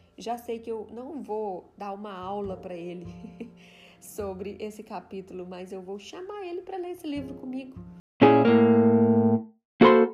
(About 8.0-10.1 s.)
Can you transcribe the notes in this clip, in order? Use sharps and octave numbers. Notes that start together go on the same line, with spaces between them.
A#2 C#4 E4 G#4
A2 A#3
A#3 F#4 A4 C5 B5 C6